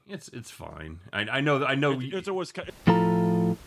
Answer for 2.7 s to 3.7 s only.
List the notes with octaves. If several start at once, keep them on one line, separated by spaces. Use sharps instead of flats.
A2 F3 E4 F4 A4 A#5